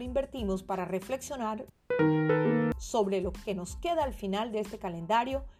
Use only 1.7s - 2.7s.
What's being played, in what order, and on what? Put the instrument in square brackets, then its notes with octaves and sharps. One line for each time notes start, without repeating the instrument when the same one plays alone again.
[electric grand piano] B4
[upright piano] D#3 [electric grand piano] A#4
[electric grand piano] A4 B4
[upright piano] A#3